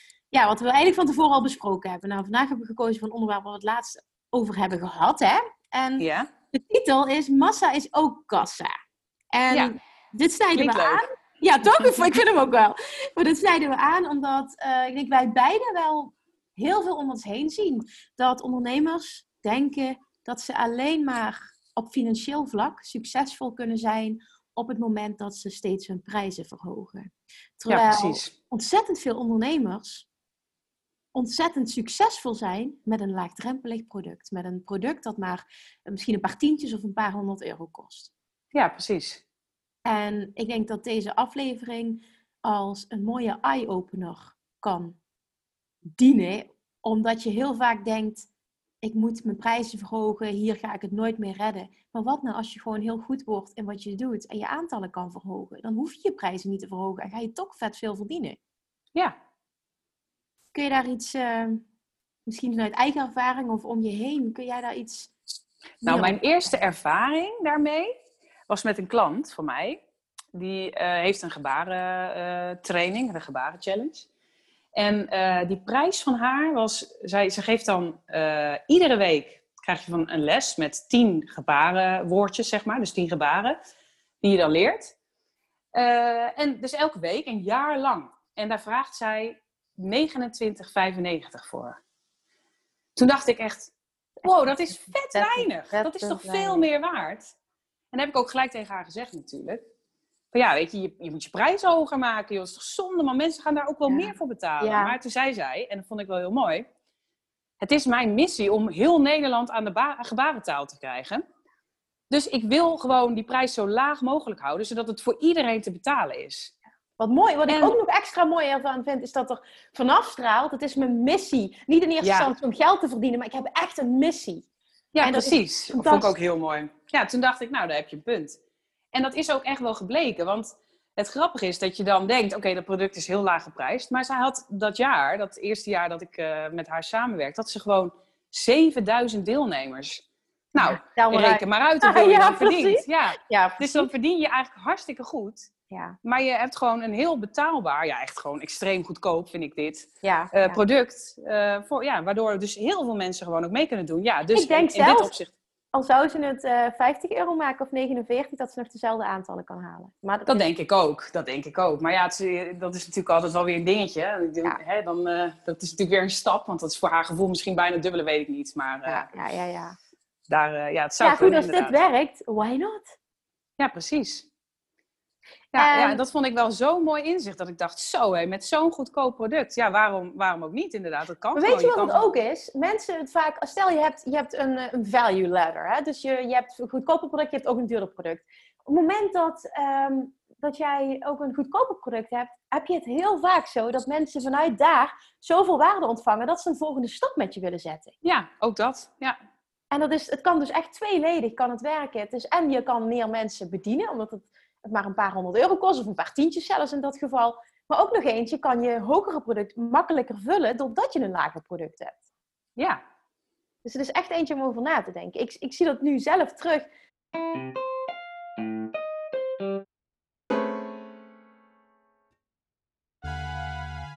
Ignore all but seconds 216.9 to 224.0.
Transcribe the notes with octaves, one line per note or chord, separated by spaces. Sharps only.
E4
C3
C5
F5
A2
D#5
C5
G3
A3 C4 C#4 G#4 B4
D#2 D3 F5 F#5 G#5 B5